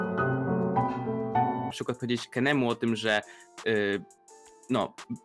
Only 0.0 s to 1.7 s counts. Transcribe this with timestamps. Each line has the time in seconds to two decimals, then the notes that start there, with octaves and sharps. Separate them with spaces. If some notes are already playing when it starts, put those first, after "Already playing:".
Already playing: F#3 A3 D#6 F#6
0.18 C3 D#6 F#6
0.47 F#3 A3
0.76 B2 G5 B5
1.06 A3
1.35 B2 F#5 A5